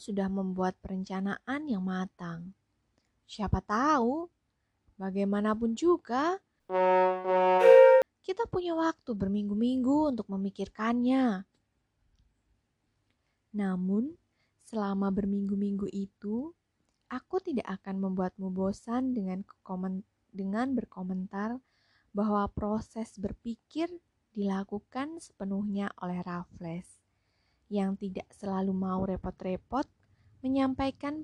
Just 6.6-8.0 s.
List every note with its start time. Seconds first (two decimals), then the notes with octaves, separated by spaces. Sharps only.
6.70 F#3
7.25 F#3
7.61 A#4 C5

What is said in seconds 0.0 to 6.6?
sudah membuat perencanaan yang matang. Siapa tahu, bagaimanapun juga,